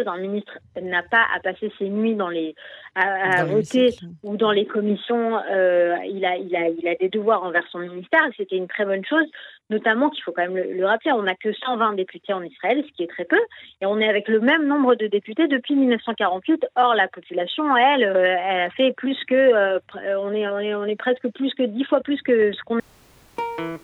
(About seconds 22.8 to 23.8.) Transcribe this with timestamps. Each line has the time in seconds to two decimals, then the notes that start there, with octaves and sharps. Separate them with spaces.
23.38 A#4
23.58 E3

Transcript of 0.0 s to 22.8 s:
Un ministre n'a pas à passer ses nuits dans les à, voter ou dans les commissions. Euh, il a il a il a des devoirs envers son ministère. C'était une très bonne chose, notamment qu'il faut quand même le, rappeler. On n'a que 120 députés en Israël, ce qui est très peu, et on est avec le même nombre de députés depuis 1948. Or la population, elle, euh, elle a fait plus que on est on est on est presque plus que dix fois plus que ce qu'on